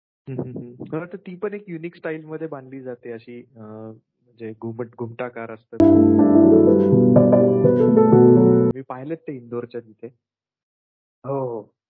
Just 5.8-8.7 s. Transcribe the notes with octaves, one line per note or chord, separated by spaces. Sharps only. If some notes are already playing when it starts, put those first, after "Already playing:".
Already playing: G2 E4
A3
G2 D4
E4
F#3
A4
G3 B4
B2
B2 D5
D5
G3
B2 B4
A4
A3
A4
B2 F#4
F#3